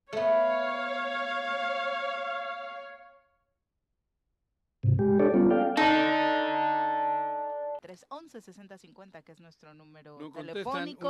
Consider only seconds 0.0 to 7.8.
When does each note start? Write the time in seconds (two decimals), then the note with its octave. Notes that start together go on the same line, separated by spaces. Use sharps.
0.13 A3 B3 C#5 F5
4.83 G#2 C3
4.99 G#3 G4
5.20 D4 G4 A4 C#5 D5
5.34 G3 B3 C#4 F4
5.50 A4 D5 F5 G5
5.77 D4 D#4 A4